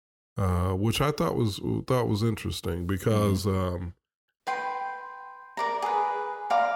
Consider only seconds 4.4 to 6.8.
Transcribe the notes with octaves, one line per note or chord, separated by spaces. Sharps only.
B4 G5 C6
A#4 D5 A#5
G#4 B4
D5 F5 A#5 C6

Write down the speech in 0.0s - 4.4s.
uh, which I thought was thought was interesting because um,